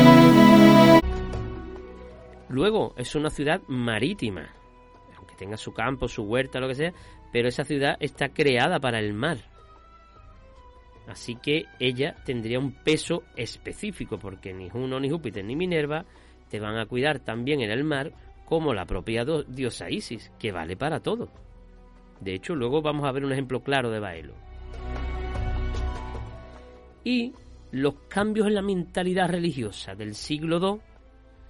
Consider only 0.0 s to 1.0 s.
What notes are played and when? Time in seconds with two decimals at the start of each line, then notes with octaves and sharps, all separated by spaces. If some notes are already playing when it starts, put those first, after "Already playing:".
Already playing: C#3 E3 B3 E4
0.35 C#3 G#3 B3 E4